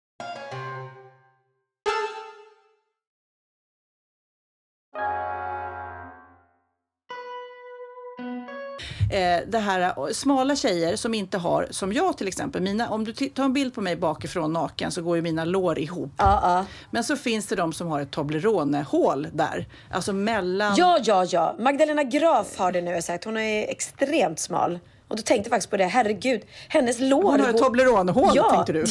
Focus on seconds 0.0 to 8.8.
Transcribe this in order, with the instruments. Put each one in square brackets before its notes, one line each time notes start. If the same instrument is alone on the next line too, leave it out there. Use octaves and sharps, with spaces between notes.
[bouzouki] F5
C#4
C3
[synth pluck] G#4 A4 G5 A5 E6 F6
[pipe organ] F2 [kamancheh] G#3 F#4 [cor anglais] C#4 [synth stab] D#5 G#5
[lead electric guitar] B4
B3
C#5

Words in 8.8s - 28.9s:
eh, det här eh, smala tjejer som inte har, som jag till exempel, mina, om du tar en bild på mig bakifrån naken så går ju mina lår ihop. Ja. Men så finns det de som har ett Toblerone-hål där, alltså mellan Ja, ja, ja. Magdalena Graf har det nu, jag sagt. Hon är extremt smal. Och då tänkte jag faktiskt på det, herregud, hennes lår... Hon har ett Toblerone-hål, ja, tänkte du?